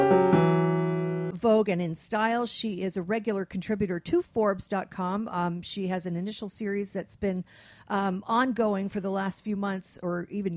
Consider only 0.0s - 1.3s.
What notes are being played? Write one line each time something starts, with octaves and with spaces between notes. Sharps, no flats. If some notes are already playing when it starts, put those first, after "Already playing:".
Already playing: C#3 C#4 G4
F#3
E3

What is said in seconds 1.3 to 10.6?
Vogue and InStyle. She is a regular contributor to Forbes.com. Um, she has an initial series that's been um, ongoing for the last few months or even